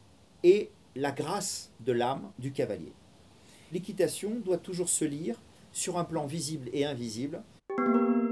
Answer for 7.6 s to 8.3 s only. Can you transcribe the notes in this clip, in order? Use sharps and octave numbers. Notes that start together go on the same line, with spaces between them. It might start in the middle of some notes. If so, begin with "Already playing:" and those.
G4
B3
A#3
A#4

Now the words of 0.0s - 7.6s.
et la grâce de l'âme du cavalier. L'équitation doit toujours se lire sur un plan visible et invisible,